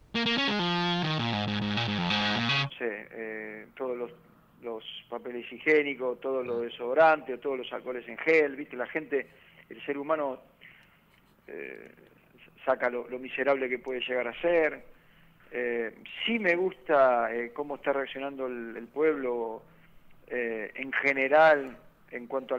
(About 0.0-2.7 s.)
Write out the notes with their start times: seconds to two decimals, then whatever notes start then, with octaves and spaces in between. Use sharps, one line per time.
0.15 A#3
0.26 A#3
0.38 C#4
0.48 G#3
0.59 F3
1.03 D#3
1.18 A#2
1.33 G#2
1.48 G#2
1.62 G#2
1.77 A#2
1.88 G#2
1.98 F2
2.10 G#2
2.36 A#2
2.49 C#3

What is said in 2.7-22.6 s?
sé, eh, todos los, los, papeles higiénicos, todos los desodorantes, todos los alcoholes en gel, ¿viste? La gente, el ser humano eh, saca lo, miserable que puede llegar a ser. sí me gusta cómo está reaccionando el, el pueblo en general en cuanto a